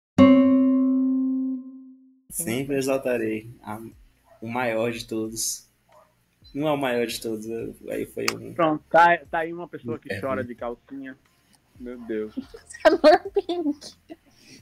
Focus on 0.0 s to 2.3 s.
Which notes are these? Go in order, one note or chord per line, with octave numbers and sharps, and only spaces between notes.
C4 C#5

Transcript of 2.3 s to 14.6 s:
aqui. Sempre exaltarei. a- o maior de todos. Não é o maior de todos, aí foi um. Pronto, tá, tá aí uma pessoa que É. chora de calcinha. Meu Deus. Senhor Pink.